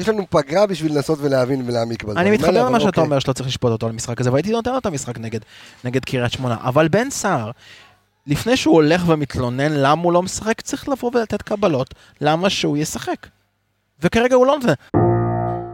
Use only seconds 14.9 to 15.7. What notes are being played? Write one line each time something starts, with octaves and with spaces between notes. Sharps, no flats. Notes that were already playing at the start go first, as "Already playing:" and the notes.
A#1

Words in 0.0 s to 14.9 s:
יש לנו פגרה בשביל לנסות ולהבין ולהעמיק בזה. אני מתחבר למה שאתה אוקיי. אומר שלא צריך לשפוט אותו על משחק הזה, והייתי נותן לו את המשחק נגד, נגד קריית שמונה. אבל בן סער, לפני שהוא הולך ומתלונן למה הוא לא משחק, צריך לבוא ולתת קבלות למה שהוא ישחק. וכרגע הוא לא נותן.